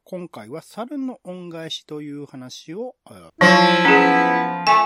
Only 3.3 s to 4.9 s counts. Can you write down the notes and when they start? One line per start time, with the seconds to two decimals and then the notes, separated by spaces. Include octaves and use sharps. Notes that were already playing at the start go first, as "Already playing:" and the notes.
3.41 F3 F#3 E4
3.85 B3 C#4 G#4
4.67 A3 G#5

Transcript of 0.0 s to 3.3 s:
今回は猿の恩返しという話を